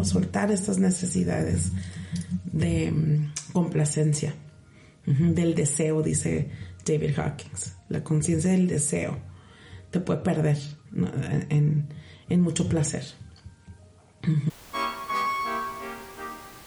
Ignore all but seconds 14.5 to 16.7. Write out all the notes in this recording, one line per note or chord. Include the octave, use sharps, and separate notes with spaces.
A#3 C#4 E4 G4 C#6
G#3 B3 G4 C#6
A#3 E4 G4
A#3 C#4 G4
A#3 D#4 G4